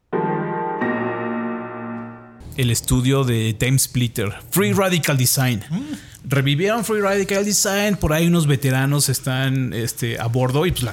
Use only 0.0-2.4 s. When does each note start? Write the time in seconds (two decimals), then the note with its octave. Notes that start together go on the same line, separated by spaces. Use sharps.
0.13 D#3 F3 G3 G#3
0.81 B1 A#2 A#6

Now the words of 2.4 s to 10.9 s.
el estudio de Time Splitter, Free Radical Design. Revivieron Free Radical Design, por ahí unos veteranos están este, a bordo y pues la